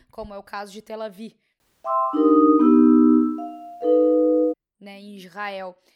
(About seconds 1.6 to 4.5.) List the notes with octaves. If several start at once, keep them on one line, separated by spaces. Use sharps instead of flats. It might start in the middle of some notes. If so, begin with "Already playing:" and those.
E5 G5 C6 D6 E6
D4 D#4 G4 A#4 D#6
B3 D#4 G4 E6
F5
D#4 A4 B4 F5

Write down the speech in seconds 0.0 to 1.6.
como é o caso de Tel Aviv,